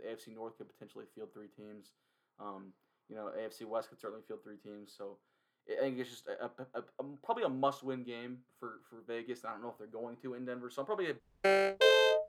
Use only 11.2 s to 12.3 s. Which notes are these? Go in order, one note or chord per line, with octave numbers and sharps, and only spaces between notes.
G3
A4 C5 D#5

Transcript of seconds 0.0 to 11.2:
AFC North could potentially field three teams. Um, you know, AFC West could certainly field three teams. So I think it's just a, a, a, probably a must-win game for, for Vegas. I don't know if they're going to in Denver, so I'll probably give